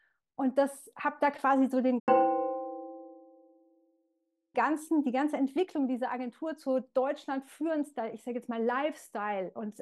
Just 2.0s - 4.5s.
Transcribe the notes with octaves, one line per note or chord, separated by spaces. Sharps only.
D#4 E4 B4 C5 G5 C6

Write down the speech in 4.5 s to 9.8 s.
ganzen, die ganze Entwicklung dieser Agentur zur Deutschland führendsten, ich sage jetzt mal Lifestyle und